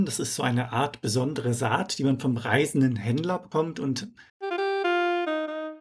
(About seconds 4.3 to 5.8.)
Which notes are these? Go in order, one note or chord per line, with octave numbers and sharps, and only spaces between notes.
G4
F4
G4
F4
D#4
D#4